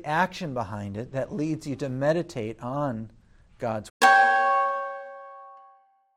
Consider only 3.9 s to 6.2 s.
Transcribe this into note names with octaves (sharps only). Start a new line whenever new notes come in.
C#5 G5